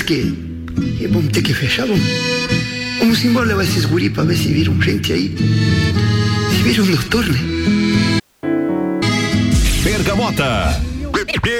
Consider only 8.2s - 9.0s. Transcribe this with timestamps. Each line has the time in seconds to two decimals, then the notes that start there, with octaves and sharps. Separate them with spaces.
8.43 D3 C4 E4
8.69 F#3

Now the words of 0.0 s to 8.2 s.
que, que vamos ter que fechar, vamos, vamos embora levar esses guri para ver se viram gente aí, se viram um doutor, né?